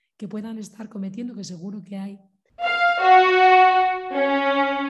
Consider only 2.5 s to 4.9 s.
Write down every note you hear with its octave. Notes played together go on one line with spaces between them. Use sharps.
F5
F#4
C#4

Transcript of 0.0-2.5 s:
que puedan estar cometiendo, que seguro que hay